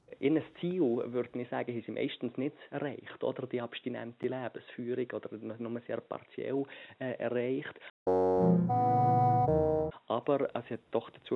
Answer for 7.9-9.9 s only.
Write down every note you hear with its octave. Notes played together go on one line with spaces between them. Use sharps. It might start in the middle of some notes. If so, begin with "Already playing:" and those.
F#2
B2 F3 G#3
A#2 C#3 E3 B3
E2 D#3 E3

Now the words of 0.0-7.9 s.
In ein Ziel, würde ich sagen, sie meistens nicht erreicht. Oder die abstinente Lebensführung oder nur sehr partiell äh, erreicht.